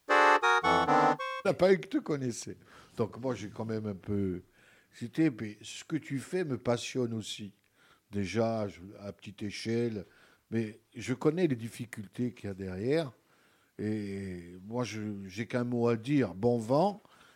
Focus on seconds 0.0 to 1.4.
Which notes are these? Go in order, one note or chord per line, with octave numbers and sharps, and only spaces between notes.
D4 F#4 G#4 A4 C5 D5
F#4 A#4 G#5 D#6
F2 E3 A4 F#5 C#6
D3 D#3 B3 C4 D4
C5 C#6